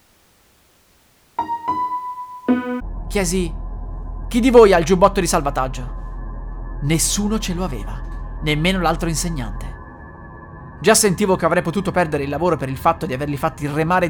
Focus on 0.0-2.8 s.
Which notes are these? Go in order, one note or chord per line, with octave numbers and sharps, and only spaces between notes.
A#5
B5
B3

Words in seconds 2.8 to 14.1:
Chiesi: Chi di voi ha il giubbotto di salvataggio? Nessuno ce lo aveva, nemmeno l'altro insegnante. Già sentivo che avrei potuto perdere il lavoro per il fatto di averli fatti remare